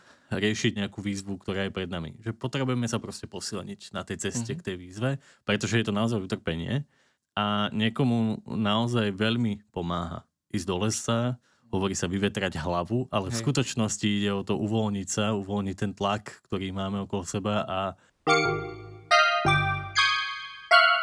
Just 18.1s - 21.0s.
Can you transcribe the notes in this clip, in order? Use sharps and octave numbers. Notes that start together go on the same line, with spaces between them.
D#3 G4 F5 D6 C#7
G#1
D#5 F5 D#6 F6 G6 B6
G1 G5 D6
C#6 D#6 G6 G#6 C7 D7
E5 F5 C#6 F6 F#6